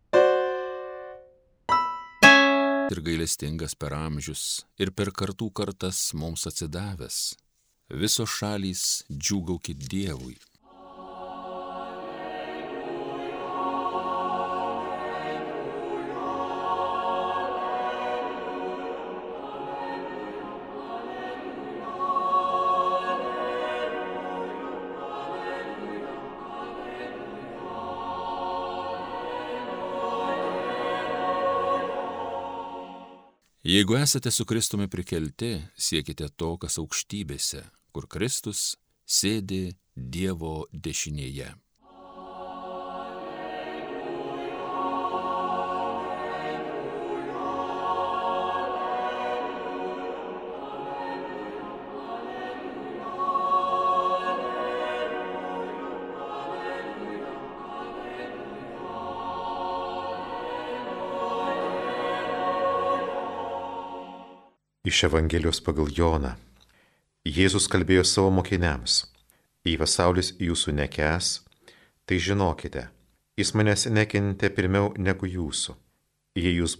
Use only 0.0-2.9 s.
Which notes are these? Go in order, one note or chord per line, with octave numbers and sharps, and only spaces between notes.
F#4 C5 D5
B5 E6
C#4 E5 G#5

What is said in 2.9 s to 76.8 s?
ir gailestingas per amžius ir per kartų kartas mums atsidavęs. Visos šalys džiūgaukit Dievui. Jeigu esate su Kristumi prikelti, siekite to, kas aukštybėse, kur Kristus sėdi Dievo dešinėje. Iš Evangelijos pagal Joną. Jėzus kalbėjo savo mokiniams, jei pasaulis jūsų nekes, tai žinokite, jis manęs nekentė pirmiau negu jūsų. Jei jūs